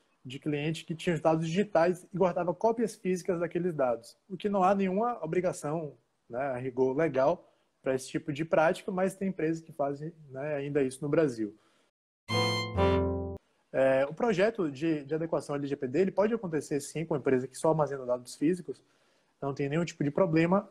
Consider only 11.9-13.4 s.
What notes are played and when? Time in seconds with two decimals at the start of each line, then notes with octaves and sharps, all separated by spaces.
12.29 A2 F3 B3 C6
12.76 F2 C3 G3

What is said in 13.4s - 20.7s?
É, o projeto de, de adequação ao LGPD ele pode acontecer sim com uma empresa que só armazena dados físicos, não tem nenhum tipo de problema.